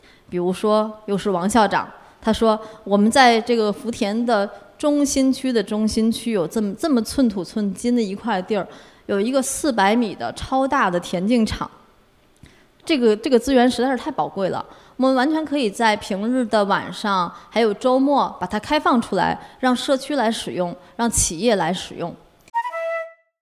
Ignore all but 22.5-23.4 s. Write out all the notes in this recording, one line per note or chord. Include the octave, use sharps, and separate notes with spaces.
A#5
B5
E5